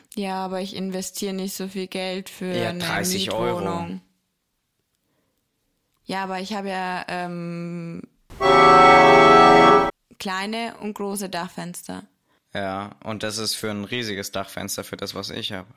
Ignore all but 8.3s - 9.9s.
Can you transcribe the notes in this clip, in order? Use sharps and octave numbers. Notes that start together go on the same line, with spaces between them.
E2 C#3 F#3 G4 E5 C#6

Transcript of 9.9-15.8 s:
kleine und große Dachfenster. Ja, und das ist für ein riesiges Dachfenster, für das, was ich habe.